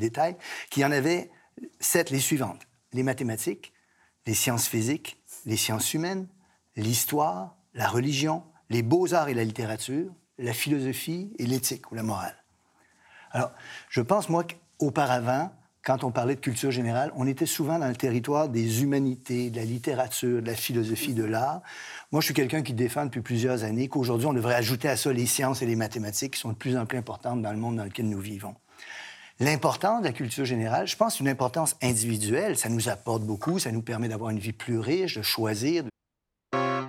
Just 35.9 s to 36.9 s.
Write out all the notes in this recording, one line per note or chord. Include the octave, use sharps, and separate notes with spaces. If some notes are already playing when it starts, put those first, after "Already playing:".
C3 F4 C#5 C#6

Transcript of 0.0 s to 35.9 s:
détail, qu'il y en avait sept, les suivantes. Les mathématiques, les sciences physiques, les sciences humaines, l'histoire, la religion, les beaux-arts et la littérature, la philosophie et l'éthique ou la morale. Alors, je pense, moi, qu'auparavant, quand on parlait de culture générale, on était souvent dans le territoire des humanités, de la littérature, de la philosophie, de l'art. Moi, je suis quelqu'un qui défend depuis plusieurs années qu'aujourd'hui, on devrait ajouter à ça les sciences et les mathématiques qui sont de plus en plus importantes dans le monde dans lequel nous vivons. L'importance de la culture générale, je pense, une importance individuelle. Ça nous apporte beaucoup, ça nous permet d'avoir une vie plus riche, de choisir, de